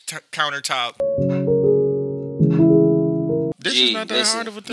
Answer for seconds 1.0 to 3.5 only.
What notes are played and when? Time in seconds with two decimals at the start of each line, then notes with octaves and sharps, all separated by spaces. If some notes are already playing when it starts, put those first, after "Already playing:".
Already playing: C#5
1.18 C#3 F#3
1.47 A#4
1.64 G#4
2.39 C#3 E3 G#3
2.59 E4
2.70 G#4
3.29 A#4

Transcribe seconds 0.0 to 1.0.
t- countertop.